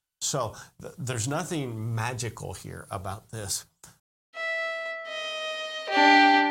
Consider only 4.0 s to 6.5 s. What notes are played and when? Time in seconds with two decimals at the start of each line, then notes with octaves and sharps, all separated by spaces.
4.35 E5
5.08 D#5
5.89 D4 G4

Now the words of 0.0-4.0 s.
So th- there's nothing magical here about this.